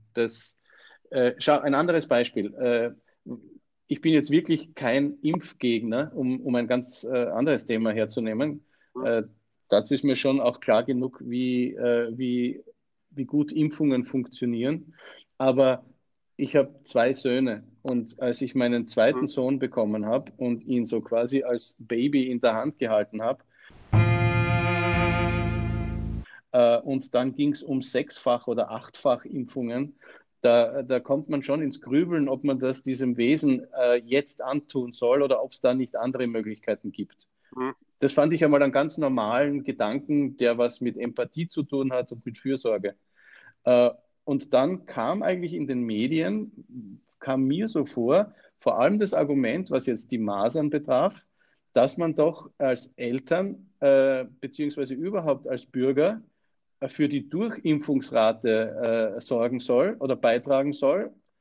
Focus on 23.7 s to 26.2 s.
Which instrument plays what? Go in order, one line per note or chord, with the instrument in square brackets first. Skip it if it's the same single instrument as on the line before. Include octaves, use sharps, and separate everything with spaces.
[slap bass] D#1 C3 [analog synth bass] A2 [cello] F3 F4
[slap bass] A1 E2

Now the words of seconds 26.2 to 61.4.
äh, und dann ging es um sechsfach oder achtfach Impfungen, da, da kommt man schon ins Grübeln, ob man das diesem Wesen äh, jetzt antun soll oder ob es da nicht andere Möglichkeiten gibt. Mhm. Das fand ich einmal einen ganz normalen Gedanken, der was mit Empathie zu tun hat und mit Fürsorge. Äh, und dann kam eigentlich in den Medien, kam mir so vor, vor allem das Argument, was jetzt die Masern betraf, dass man doch als Eltern äh, beziehungsweise überhaupt als Bürger für die Durchimpfungsrate äh, sorgen soll oder beitragen soll.